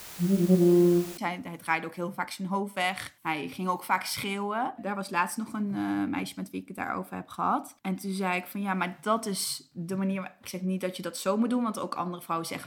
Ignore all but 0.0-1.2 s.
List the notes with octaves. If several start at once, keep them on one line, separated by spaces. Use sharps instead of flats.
F3
G3
F3
F#3
F3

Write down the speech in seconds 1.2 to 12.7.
Hij, hij draaide ook heel vaak zijn hoofd weg. Hij ging ook vaak schreeuwen. Daar was laatst nog een eh, meisje met wie ik het daarover heb gehad. En toen zei ik van, ja, maar dat is de manier... waar- Ik zeg niet dat je dat zo moet doen, want ook andere vrouwen zeggen